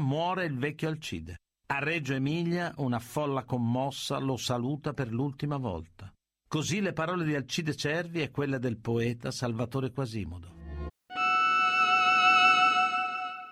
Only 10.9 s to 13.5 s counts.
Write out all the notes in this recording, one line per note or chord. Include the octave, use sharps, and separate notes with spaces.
F#5 E6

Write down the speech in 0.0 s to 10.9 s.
muore il vecchio Alcide. A Reggio Emilia una folla commossa lo saluta per l'ultima volta. Così le parole di Alcide Cervi e quelle del poeta Salvatore Quasimodo.